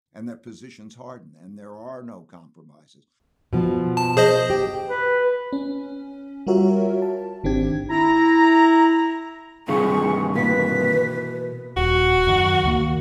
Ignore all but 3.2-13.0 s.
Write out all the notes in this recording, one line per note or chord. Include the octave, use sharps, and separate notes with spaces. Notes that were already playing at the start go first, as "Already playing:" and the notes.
B2 F3
A5
G#4 C5 D#5
G4
B4
C#4
G3 F4 F#4 A#4 C#5 E5
A5
G#1 D#3 C4 D4 G4 G#6
E4 A#5
G2 C3 D#3 F4 G#4 C#6
B2 E3 A#3 B4 B6
D#1 F#4
F#2 D#3
D2 D#3 A#3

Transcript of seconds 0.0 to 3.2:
And their positions harden, and there are no compromises.